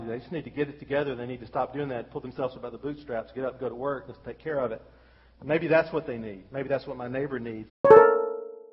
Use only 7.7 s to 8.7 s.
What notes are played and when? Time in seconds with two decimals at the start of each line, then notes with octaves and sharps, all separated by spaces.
7.85 C#5
7.91 A4
7.96 A#4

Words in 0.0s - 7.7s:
They just need to get it together. They need to stop doing that, pull themselves up by the bootstraps, get up, go to work, let's take care of it. Maybe that's what they need. Maybe that's what my neighbor needs.